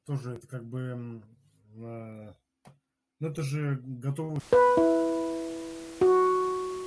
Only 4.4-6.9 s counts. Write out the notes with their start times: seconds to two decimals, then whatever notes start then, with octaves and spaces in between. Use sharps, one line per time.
4.53 B4
4.77 E4
6.01 F#4